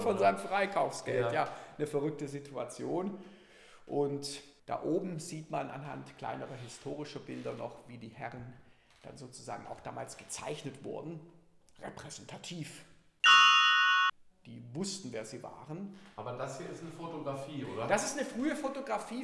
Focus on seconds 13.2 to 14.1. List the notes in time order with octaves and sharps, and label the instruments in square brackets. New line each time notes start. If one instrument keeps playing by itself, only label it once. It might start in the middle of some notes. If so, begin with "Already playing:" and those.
[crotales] C#6 D#6 E6 F#6 A#6 F7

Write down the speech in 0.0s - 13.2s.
von seinem Freikaufsgeld. Ja. Ja. eine verrückte Situation. Und da oben sieht man anhand kleinerer historischer Bilder noch, wie die Herren dann sozusagen auch damals gezeichnet wurden. Repräsentativ.